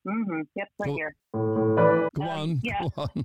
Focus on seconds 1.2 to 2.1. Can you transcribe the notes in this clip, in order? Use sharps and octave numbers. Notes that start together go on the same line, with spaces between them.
A2
A2
E3 B4 D5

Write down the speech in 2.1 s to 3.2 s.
go Um, on, Yeah. go on.